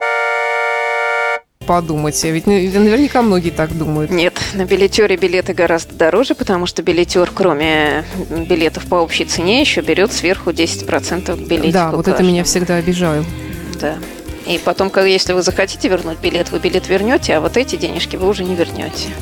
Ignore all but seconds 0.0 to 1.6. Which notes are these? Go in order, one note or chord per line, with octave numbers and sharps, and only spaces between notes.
A#4 D5 F5 F#5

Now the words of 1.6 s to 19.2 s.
подумать. А ведь наверняка многие так думают. Нет, на билетере билеты гораздо дороже, потому что билетер, кроме билетов по общей цене, еще берет сверху 10% билетиков. Да, вот это меня всегда обижает. Да. И потом, если вы захотите вернуть билет, вы билет вернете, а вот эти денежки вы уже не вернете.